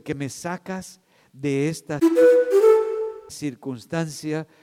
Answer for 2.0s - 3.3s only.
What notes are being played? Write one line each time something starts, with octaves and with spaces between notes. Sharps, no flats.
E4
B4
G4
A4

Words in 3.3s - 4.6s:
circunstancia,